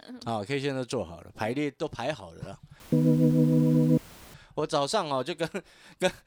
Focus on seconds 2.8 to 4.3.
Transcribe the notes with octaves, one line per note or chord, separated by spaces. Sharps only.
D#3 B3